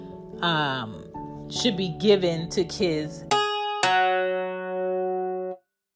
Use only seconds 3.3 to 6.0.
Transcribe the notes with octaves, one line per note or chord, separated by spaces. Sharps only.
G#4
F#3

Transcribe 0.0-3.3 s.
um, should be given to kids